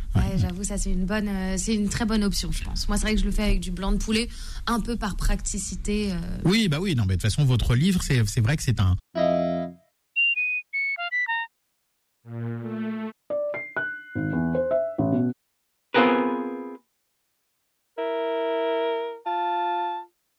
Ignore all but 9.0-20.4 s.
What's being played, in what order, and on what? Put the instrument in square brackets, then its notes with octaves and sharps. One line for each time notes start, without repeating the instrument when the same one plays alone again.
[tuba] F2 [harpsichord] E4 D#5 F5
[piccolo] F7
D#7
C#7
F5
B6
A#5
[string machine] A#2
A3
[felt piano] D5
C7
F#6
G#1
E2
C5
E5
A1
B2
[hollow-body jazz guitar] B3 C4 F4 G#4 A#4 B4
[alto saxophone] E4 [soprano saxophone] A#4
[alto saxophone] F4 [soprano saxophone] A5